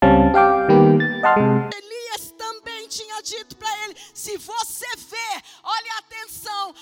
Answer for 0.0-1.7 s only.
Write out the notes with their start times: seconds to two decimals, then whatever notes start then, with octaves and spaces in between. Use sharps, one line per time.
0.02 C#2 G3 C4 C#4 F5 A5
0.34 G4 F5 G5 D6
0.68 D#3 G3 A#3 B3 G4 B4
1.00 A6
1.23 D#5 F#5 A5 C6 F6
1.36 C3 G#3